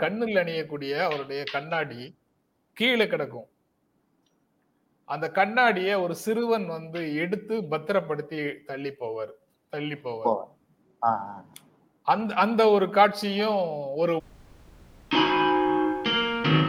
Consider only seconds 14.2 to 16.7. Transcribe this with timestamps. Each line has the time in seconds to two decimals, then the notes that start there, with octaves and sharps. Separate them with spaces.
15.13 D#4 F#4 C5 E5 G#5 B5
16.06 A#3
16.44 D#2 D#3 F#3 B3 C4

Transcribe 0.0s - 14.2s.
கண்ணில் அணியக்கூடிய அவருடைய கண்ணாடி கீழே கிடக்கும் அந்த கண்ணாடியை ஒரு சிறுவன் வந்து எடுத்து பத்திரப்படுத்தி தள்ளி போவார் தள்ளி போவார். அந்த அந்த ஒரு காட்சியும் ஒரு